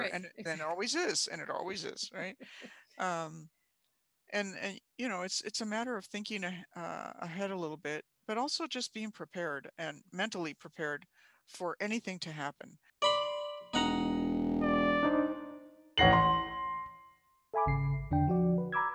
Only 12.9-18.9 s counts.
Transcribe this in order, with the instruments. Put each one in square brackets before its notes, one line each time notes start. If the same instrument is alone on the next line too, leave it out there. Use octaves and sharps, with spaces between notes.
[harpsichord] D5 B5 C6
[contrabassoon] E1 [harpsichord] D#4 F#5 A#5
[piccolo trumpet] D5
[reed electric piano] D4 D#4 C5
[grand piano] A1 C#5 F#5 A#6 C7 F#7
C6
[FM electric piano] A4 E5 G#5 B5 D6
G#1 C#3 C7
E2 D3 D4 G5
F3 F#4 D5
B4
A#5 B5 D6 E6 G#6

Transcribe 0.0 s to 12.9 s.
Right. And then it always is, and it always is, right? um, and and you know, it's it's a matter of thinking uh, ahead a little bit, but also just being prepared and mentally prepared for anything to happen.